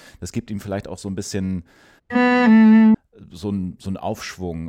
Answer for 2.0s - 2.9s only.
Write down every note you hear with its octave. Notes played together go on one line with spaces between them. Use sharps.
B3
A3